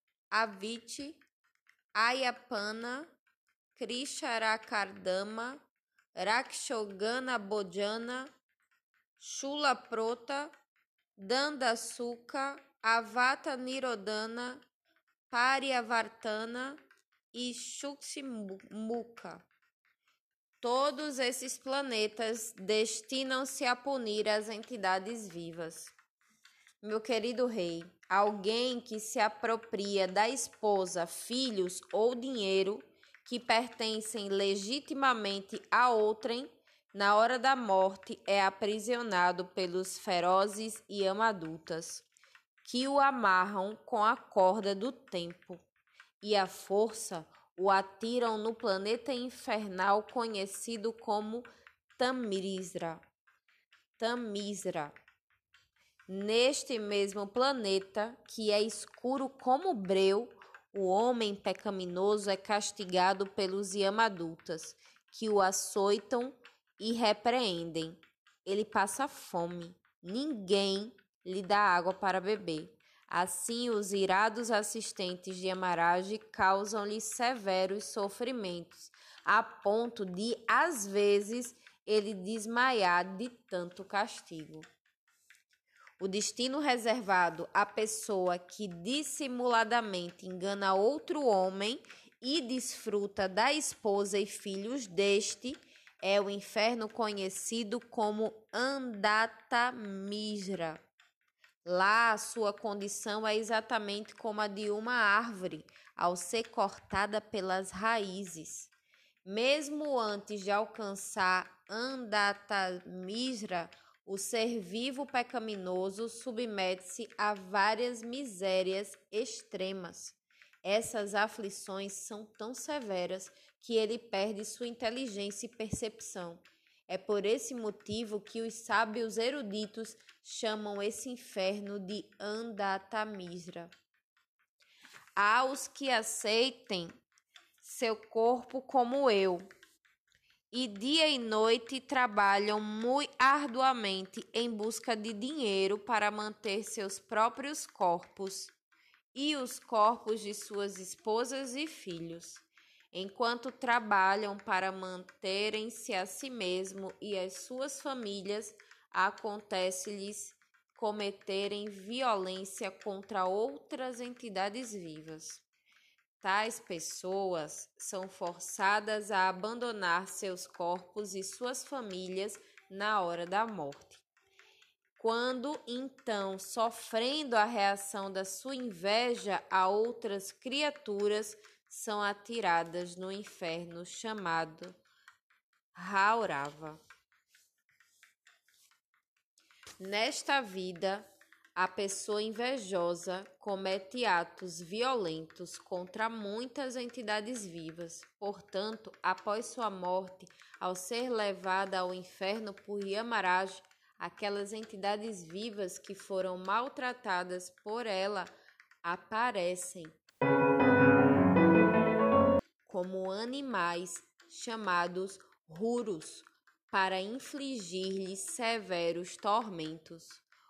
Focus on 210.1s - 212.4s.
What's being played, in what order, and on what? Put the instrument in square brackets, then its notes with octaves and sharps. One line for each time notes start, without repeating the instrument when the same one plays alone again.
[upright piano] C#3 B4
C#3
G#1 B4
C#3
G#1
F#2
E3 B4
A3 B4
A3 A4
B4
A3
C#5
F#1 C#5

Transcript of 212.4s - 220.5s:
como animais chamados ruros para infligir-lhes severos tormentos.